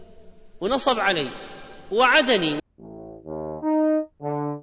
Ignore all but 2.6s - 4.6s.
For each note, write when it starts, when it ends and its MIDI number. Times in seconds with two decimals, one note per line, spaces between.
2.79 3.17 33
3.26 3.58 39
3.63 3.98 63
4.22 4.53 50